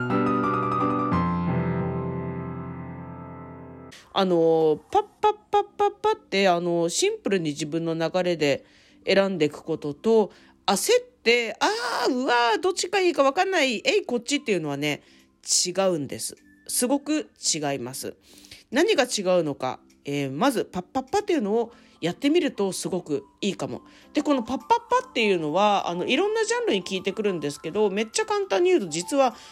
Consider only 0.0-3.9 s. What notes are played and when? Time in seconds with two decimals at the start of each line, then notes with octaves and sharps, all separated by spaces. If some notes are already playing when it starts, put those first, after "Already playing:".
Already playing: B2 F6
0.10 G3 B3 D4 E6
0.26 D#6
0.43 B2 D6
0.53 D#6
0.63 D6
0.72 D#6
0.79 G3 B3 D4 D6
0.90 D#6
0.99 D6
1.12 F2 C6
1.47 C3 E3 G3
1.81 F2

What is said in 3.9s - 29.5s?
あの、パッパッパッパッパって、あの、シンプルに自分の流れで選んでいくことと、焦って、ああ、うわー、どっちがいいかわかんない、えい、こっちっていうのはね、違うんです。すごく違います。何が違うのか、えー、まず、パッパッパっていうのをやってみるとすごくいいかも。で、このパッパッパっていうのは、あの、いろんなジャンルに効いてくるんですけど、めっちゃ簡単に言うと実は